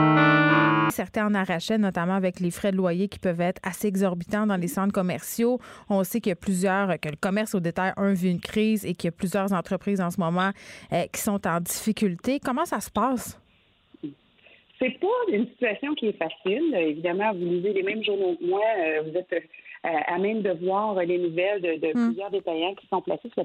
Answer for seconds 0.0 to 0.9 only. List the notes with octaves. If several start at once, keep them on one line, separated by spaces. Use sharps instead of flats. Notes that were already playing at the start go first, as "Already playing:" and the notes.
Already playing: D#3 A3
D4
A2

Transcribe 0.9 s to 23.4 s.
Certains en arrachaient, notamment avec les frais de loyer qui peuvent être assez exorbitants dans les centres commerciaux. On sait qu'il y a plusieurs, que le commerce au détail, un, vit une crise et qu'il y a plusieurs entreprises en ce moment euh, qui sont en difficulté. Comment ça se passe? C'est pas une situation qui est facile. Évidemment, vous lisez les mêmes journaux que moi. Euh, vous êtes euh, à même de voir les nouvelles de, de plusieurs détaillants qui sont placés sous la